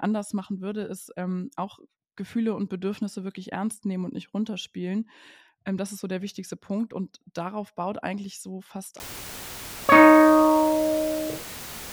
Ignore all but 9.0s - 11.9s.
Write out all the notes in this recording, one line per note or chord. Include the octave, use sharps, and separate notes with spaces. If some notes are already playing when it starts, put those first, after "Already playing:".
D#4 C#5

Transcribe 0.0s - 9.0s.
anders machen würde, ist ähm, auch Gefühle und Bedürfnisse wirklich ernst nehmen und nicht runterspielen. Ähm, das ist so der wichtigste Punkt und darauf baut eigentlich so fast